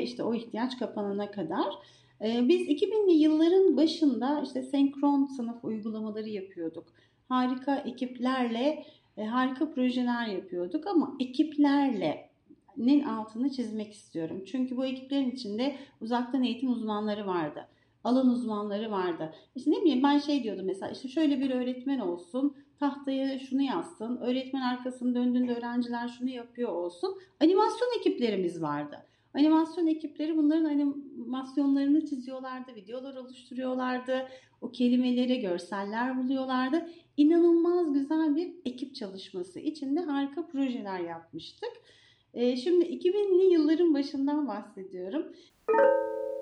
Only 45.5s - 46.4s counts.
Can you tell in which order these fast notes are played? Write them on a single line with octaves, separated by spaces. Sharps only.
A4 E4 C#5 C5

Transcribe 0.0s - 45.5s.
İşte o ihtiyaç kapanana kadar. Ee, biz 2000'li yılların başında işte senkron sınıf uygulamaları yapıyorduk. Harika ekiplerle e, harika projeler yapıyorduk ama ekiplerle nin altını çizmek istiyorum. Çünkü bu ekiplerin içinde uzaktan eğitim uzmanları vardı alan uzmanları vardı. İşte ne bileyim ben şey diyordum mesela işte şöyle bir öğretmen olsun tahtaya şunu yazsın öğretmen arkasını döndüğünde öğrenciler şunu yapıyor olsun. Animasyon ekiplerimiz vardı. Animasyon ekipleri bunların animasyonlarını çiziyorlardı, videolar oluşturuyorlardı, o kelimelere görseller buluyorlardı. İnanılmaz güzel bir ekip çalışması içinde harika projeler yapmıştık. E, şimdi 2000'li yılların başından bahsediyorum